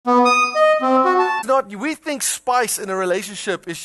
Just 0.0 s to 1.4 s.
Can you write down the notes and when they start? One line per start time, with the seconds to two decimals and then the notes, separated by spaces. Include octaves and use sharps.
0.07 B3
0.25 D#6
0.55 D#5
0.81 C4
1.05 F#4
1.19 A5